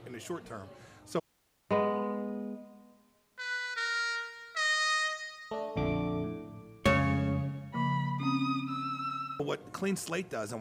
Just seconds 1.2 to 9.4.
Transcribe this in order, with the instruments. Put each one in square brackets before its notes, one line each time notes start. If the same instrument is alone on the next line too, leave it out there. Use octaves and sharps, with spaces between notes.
[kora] G#3 B3
[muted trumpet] B4
A#4
D#5
[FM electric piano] A3 D4
A#1 F2 D3 A3 D6
A2
[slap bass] F2 G#3 A3 [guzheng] C#3 [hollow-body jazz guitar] C#5
[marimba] C#3 F3 A#3 [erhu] B5
[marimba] C4 C#4 [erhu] D#6
[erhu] E6